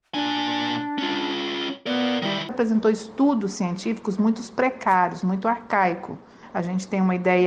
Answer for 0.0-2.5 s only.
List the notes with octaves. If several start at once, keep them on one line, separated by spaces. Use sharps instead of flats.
A#2 D4 G#5
C#4 F4
B3 A#4 D5
D#3 G3 E4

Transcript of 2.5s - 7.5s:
apresentou estudos científicos muito precários, muito arcaicos. A gente tem uma ideia